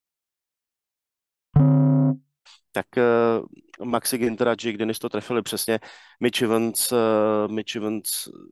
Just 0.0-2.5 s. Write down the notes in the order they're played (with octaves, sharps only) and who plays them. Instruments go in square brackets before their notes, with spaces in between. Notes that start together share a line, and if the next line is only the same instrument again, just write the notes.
[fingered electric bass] D3 C4